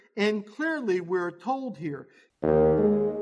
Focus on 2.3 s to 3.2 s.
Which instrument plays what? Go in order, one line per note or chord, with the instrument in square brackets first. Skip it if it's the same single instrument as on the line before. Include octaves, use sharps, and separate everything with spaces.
[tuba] D#2
G#3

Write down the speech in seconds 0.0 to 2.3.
And clearly, we're told here,